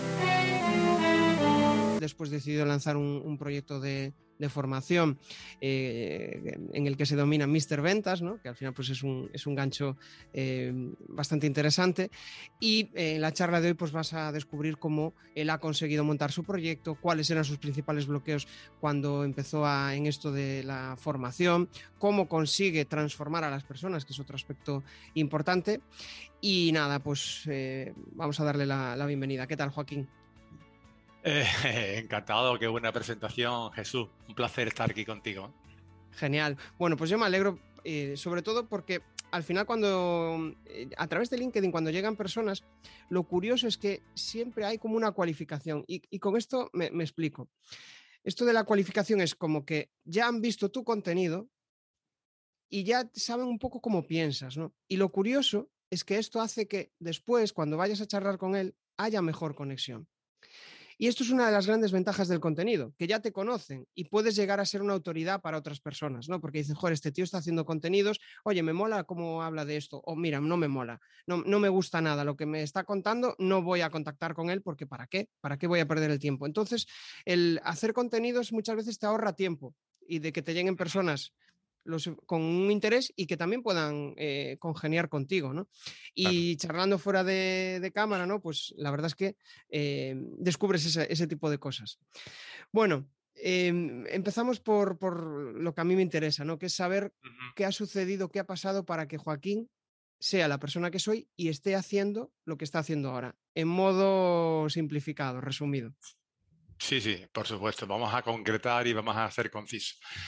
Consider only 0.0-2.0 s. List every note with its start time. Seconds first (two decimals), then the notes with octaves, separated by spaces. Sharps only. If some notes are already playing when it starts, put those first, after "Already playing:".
Already playing: C3 E3 G3
0.22 F#4
0.61 A2 F3 G#3 F4
1.01 E4
1.40 A2 E3 G#3 D4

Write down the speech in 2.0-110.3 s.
Después decidió lanzar un proyecto de, formación eh, en el que se domina Mr. Ventas, ¿no? que al final pues es un, es un gancho eh, bastante interesante. Y eh, en la charla de hoy pues vas a descubrir cómo él ha conseguido montar su proyecto, cuáles eran sus principales bloqueos cuando empezó a, en esto de la formación, cómo consigue transformar a las personas, que es otro aspecto importante. Y nada, pues vamos a darle la, la bienvenida. ¿Qué tal, Joaquín? Eh, encantado, qué buena presentación, Jesús. Un placer estar aquí contigo. Genial. Bueno, pues yo me alegro, eh, sobre todo porque al final cuando, eh, a través de LinkedIn, cuando llegan personas, lo curioso es que siempre hay como una cualificación. Y, con esto me, me, explico. Esto de la cualificación es como que ya han visto tu contenido y ya saben un poco cómo piensas, ¿no? Y lo curioso es que esto hace que después, cuando vayas a charlar con él, haya mejor conexión. Y esto es una de las grandes ventajas del contenido, que ya te conocen y puedes llegar a ser una autoridad para otras personas, ¿no? Porque dicen, joder, este tío está haciendo contenidos, oye, me mola cómo habla de esto, o mira, no me mola, no, no me gusta nada lo que me está contando, no voy a contactar con él porque ¿para qué? ¿Para qué voy a perder el tiempo? Entonces, el hacer contenidos muchas veces te ahorra tiempo y de que te lleguen personas con un interés y que también puedan eh, congeniar contigo, ¿no? Y charlando fuera de, cámara, ¿no? Pues la verdad es que eh, descubres ese, tipo de cosas. Bueno, em, empezamos por, lo que a mí me interesa, ¿no? Que es saber qué ha sucedido, qué ha pasado para que Joaquín sea la persona que soy y esté haciendo lo que está haciendo ahora, en modo simplificado, resumido. Sí, sí, por supuesto. Vamos a concretar y vamos a ser concisos.